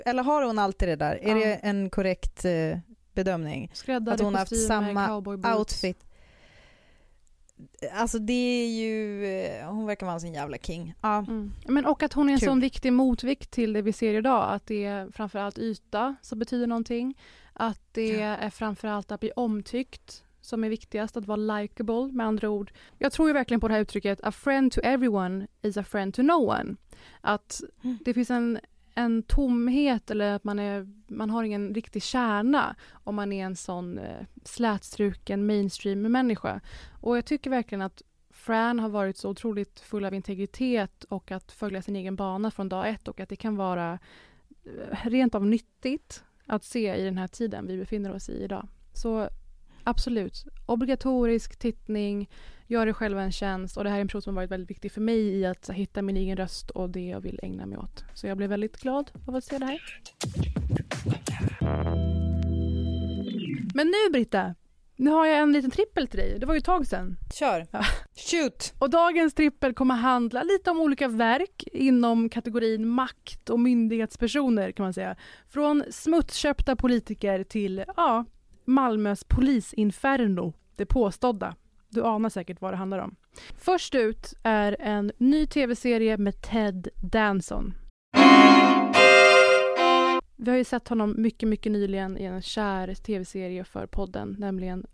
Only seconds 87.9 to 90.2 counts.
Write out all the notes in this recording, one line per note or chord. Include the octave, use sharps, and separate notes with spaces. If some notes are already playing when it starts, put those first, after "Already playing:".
G#3 C4 C#4 D#4 F4 F#4
G4 C5 D#5 F5 F6
C4 F4